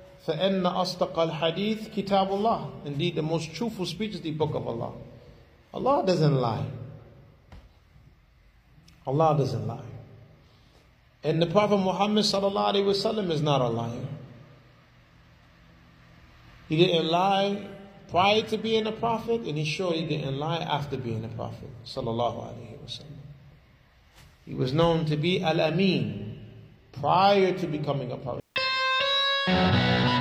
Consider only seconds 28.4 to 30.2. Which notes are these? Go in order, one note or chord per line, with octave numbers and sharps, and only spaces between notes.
C5
C#5
F2 F#3
B1 B3
B2 B5